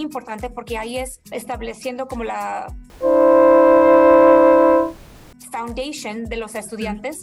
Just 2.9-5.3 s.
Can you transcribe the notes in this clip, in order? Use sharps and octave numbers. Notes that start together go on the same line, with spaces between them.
D4 E4 C5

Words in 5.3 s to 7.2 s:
foundation de los estudiantes.